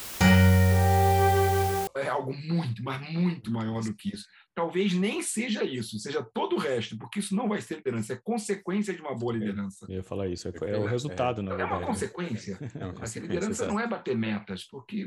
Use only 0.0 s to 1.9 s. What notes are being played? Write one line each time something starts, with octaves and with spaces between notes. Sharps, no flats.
F#2 F#3 A#4
G4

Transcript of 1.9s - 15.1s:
é, algo muito, mas muito maior do que isso. Talvez nem seja isso, seja todo o resto, porque isso não vai ser liderança, é consequência de uma boa liderança. Eu ia falar isso, é, é o resultado, é, na verdade. É uma consequência. É uma consequência liderança não é bater metas, porque